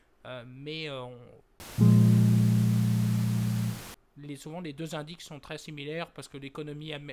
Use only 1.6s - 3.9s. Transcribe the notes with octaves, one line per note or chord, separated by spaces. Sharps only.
A#2 F3 G#3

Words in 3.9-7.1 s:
souvent les deux indices sont très similaires parce que l'économie